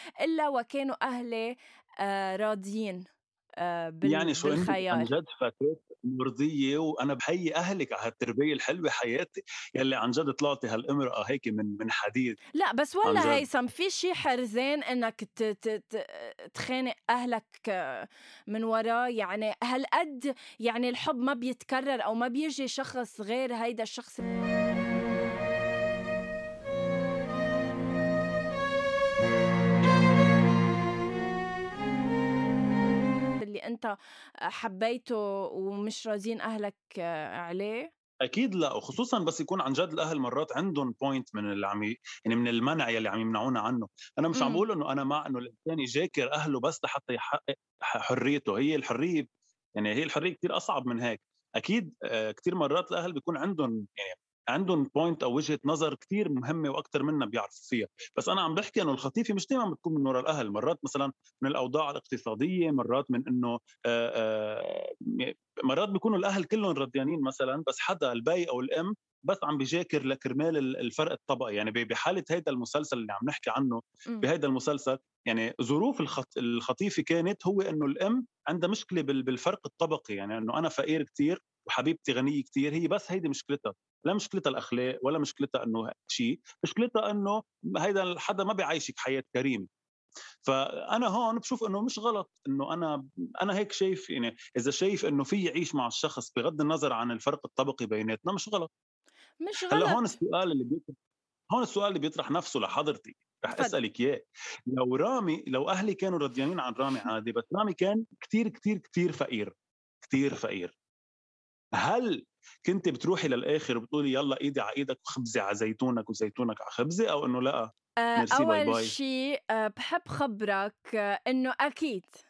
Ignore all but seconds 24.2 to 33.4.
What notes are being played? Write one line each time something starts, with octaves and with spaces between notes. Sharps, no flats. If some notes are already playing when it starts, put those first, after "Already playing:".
Already playing: A#2 F#3 A#3
D#5
C#5
C#5
D#5
D#5
A#2 F3 C4 C#5
D#5
D#5
C#5
A#2 F3 A#3
C5
C#5
F4
F#4
C#3 G#3 C4 G#4
A#4
A#4
C5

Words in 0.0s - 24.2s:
إلا وكانوا أهلي آه راضيين آه بال... يعني شو انت عن جد فاتت مرضية وأنا بحيي أهلك على هالتربية الحلوة حياتي يلي عن جد طلعتي هالامرأة هيك من من حديد. لا بس جد. هيثم في شي حرزان إنك تخانق أهلك آه، من وراه يعني هالقد يعني الحب ما بيتكرر أو ما بيجي شخص غير هيدا الشخص